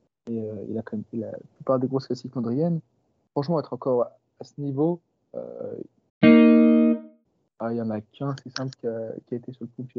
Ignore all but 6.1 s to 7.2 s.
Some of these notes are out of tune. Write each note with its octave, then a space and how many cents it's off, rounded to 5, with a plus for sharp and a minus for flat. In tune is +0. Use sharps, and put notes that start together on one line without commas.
A#3 +0 D#4 +0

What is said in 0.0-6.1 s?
Et euh, il a quand même fait la plupart des grosses classiques flandriennes. Franchement, être encore à ce niveau, euh,